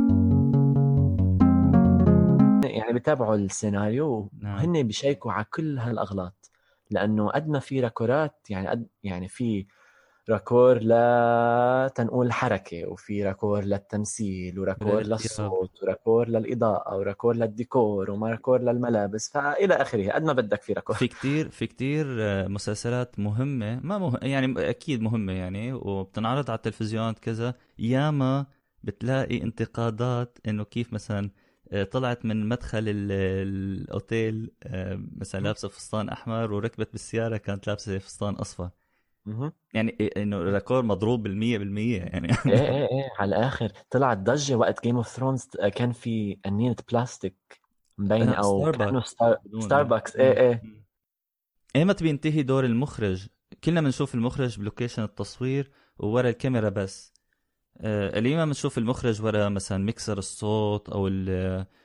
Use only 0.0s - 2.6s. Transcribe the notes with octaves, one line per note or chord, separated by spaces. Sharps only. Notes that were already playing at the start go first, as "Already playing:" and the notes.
Already playing: A#3 C#4
F#2
C#3
C#3
C#3
F#2
F#2
F2 G#3 C4
C#3
F#3 A#3
F2
F#3
C#3 F3 G#3
C#3
G#3 C4